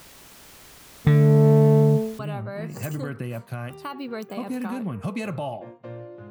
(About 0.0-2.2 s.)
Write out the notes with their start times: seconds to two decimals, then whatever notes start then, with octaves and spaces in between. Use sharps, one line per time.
1.07 D3 A3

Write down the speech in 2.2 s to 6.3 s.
whatever. Happy birthday, Epcot. Happy birthday, Hope Epcot. you had a good one. Hope you had a ball.